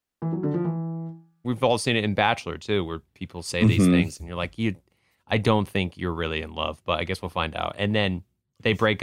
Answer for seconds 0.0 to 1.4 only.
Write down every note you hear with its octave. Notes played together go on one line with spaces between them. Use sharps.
E3
F#3
D3
F3
E3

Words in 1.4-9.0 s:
we've all seen it in Bachelor too, where people say these Mhm. things, and you're like, you, I don't think you're really in love, but I guess we'll find out. And then they break